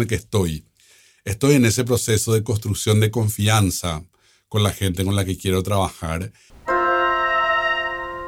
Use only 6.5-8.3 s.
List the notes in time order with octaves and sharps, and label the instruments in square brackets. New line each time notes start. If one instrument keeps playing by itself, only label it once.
[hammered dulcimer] F4 C5 [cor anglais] E5 [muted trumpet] A#5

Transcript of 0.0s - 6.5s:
el que estoy. Estoy en ese proceso de construcción de confianza con la gente con la que quiero trabajar